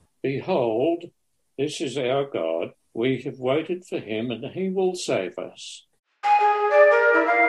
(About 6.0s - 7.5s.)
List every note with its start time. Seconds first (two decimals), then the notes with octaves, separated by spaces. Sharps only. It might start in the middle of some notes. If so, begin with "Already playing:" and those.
6.24 G#5
6.40 G#4
6.70 D5
6.91 A#4
7.14 E4
7.26 F5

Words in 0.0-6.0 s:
Behold, this is our God. We have waited for him, and he will save us.